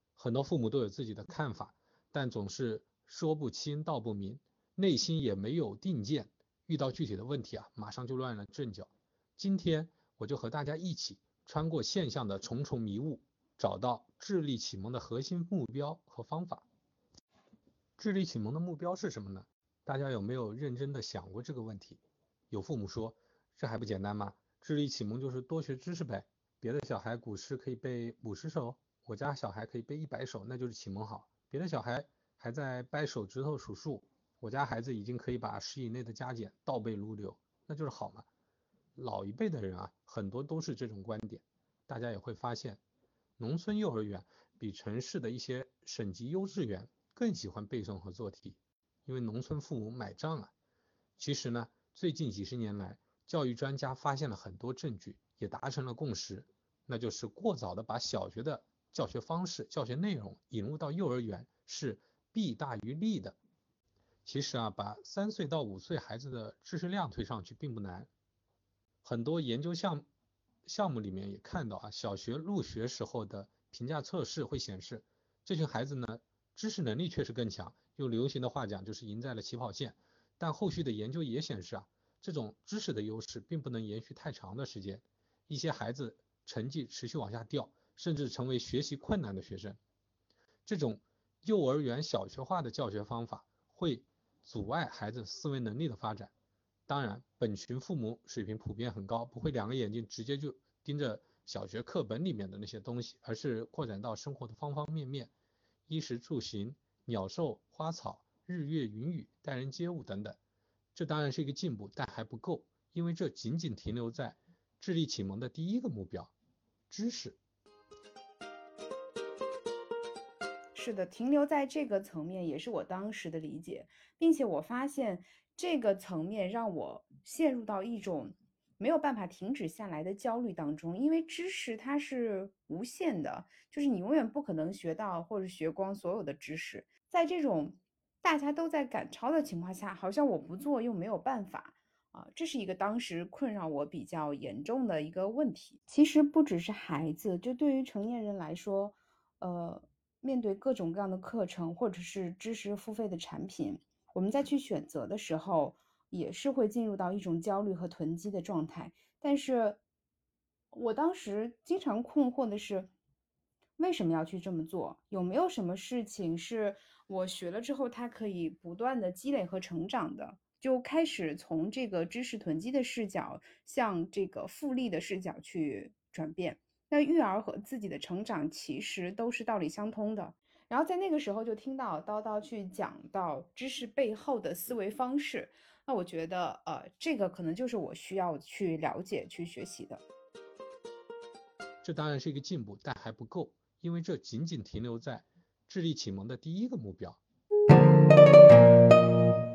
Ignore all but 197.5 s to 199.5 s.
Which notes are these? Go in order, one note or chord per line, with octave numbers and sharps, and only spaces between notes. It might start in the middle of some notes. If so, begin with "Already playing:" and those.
Already playing: G#4
D3 F3 A#3
D#5
D5
C#5
D5
A#2 F3 A#3
D#5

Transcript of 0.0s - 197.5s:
很多父母都有自己的看法，但总是说不清道不明，内心也没有定见。遇到具体的问题啊，马上就乱了阵脚。今天我就和大家一起穿过现象的重重迷雾，找到智力启蒙的核心目标和方法。智力启蒙的目标是什么呢？大家有没有认真的想过这个问题？有父母说，这还不简单吗？智力启蒙就是多学知识呗。别的小孩古诗可以背五十首，我家小孩可以背一百首，那就是启蒙好。别的小孩还在掰手指头数数。我家孩子已经可以把十以内的加减倒背如流，那就是好嘛。老一辈的人啊，很多都是这种观点。大家也会发现，农村幼儿园比城市的一些省级优质园更喜欢背诵和做题，因为农村父母买账啊。其实呢，最近几十年来，教育专家发现了很多证据，也达成了共识，那就是过早的把小学的教学方式、教学内容引入到幼儿园是弊大于利的。其实啊，把三岁到五岁孩子的知识量推上去并不难。很多研究项项目里面也看到啊，小学入学时候的评价测试会显示，这群孩子呢，知识能力确实更强。用流行的话讲，就是赢在了起跑线。但后续的研究也显示啊，这种知识的优势并不能延续太长的时间。一些孩子成绩持续往下掉，甚至成为学习困难的学生。这种幼儿园小学化的教学方法会。阻碍孩子思维能力的发展。当然，本群父母水平普遍很高，不会两个眼睛直接就盯着小学课本里面的那些东西，而是扩展到生活的方方面面，衣食住行、鸟兽花草、日月云雨、待人接物等等。这当然是一个进步，但还不够，因为这仅仅停留在智力启蒙的第一个目标——知识。是的，停留在这个层面也是我当时的理解，并且我发现这个层面让我陷入到一种没有办法停止下来的焦虑当中，因为知识它是无限的，就是你永远不可能学到或者学光所有的知识。在这种大家都在赶超的情况下，好像我不做又没有办法啊，这是一个当时困扰我比较严重的一个问题。其实不只是孩子，就对于成年人来说，呃。面对各种各样的课程或者是知识付费的产品，我们再去选择的时候，也是会进入到一种焦虑和囤积的状态。但是，我当时经常困惑的是，为什么要去这么做？有没有什么事情是我学了之后，它可以不断的积累和成长的？就开始从这个知识囤积的视角，向这个复利的视角去转变。那育儿和自己的成长其实都是道理相通的。然后在那个时候就听到叨叨去讲到知识背后的思维方式，那我觉得呃，这个可能就是我需要去了解、去学习的。这当然是一个进步，但还不够，因为这仅仅停留在智力启蒙的第一个目标——